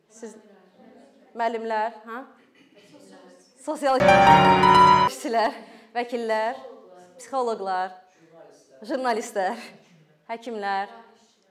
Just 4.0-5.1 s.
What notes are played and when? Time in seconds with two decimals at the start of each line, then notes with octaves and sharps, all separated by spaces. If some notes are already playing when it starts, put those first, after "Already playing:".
Already playing: C#2 B2 F#3 C#5 D5
4.08 G5
4.27 F#2 D3 F#3 A#5
4.45 A#5
4.63 B5
4.75 B5
4.87 B5